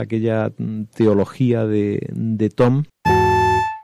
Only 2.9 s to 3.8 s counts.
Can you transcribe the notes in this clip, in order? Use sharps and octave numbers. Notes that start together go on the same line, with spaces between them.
E2 G#2 F#4 A5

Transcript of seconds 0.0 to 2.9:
a aquella mm, teología de, de Tom,